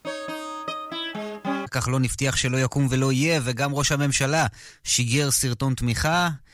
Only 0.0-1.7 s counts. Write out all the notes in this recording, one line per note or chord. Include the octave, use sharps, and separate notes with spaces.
D#4 C#5
D#4
D#5
E4
G#3
G3 C#4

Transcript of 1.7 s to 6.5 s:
כחלון הבטיח שלא יקום ולא יהיה וגם ראש הממשלה שיגר סרטון תמיכה